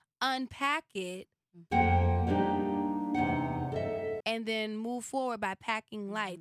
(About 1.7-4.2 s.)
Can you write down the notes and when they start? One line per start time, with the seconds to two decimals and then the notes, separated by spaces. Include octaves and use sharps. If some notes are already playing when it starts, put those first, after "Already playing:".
1.71 F2 F3 A#3 F#5 G5
2.27 G3 A#3 D4 D#4 G4
3.14 E2 C3 D#4 F#5
3.72 A4 D#5 E5